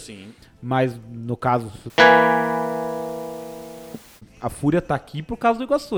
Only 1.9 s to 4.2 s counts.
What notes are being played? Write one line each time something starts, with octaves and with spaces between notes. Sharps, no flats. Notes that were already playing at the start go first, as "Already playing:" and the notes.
E3 A#3 B4 G#5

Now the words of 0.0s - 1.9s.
Sim. Mas no caso,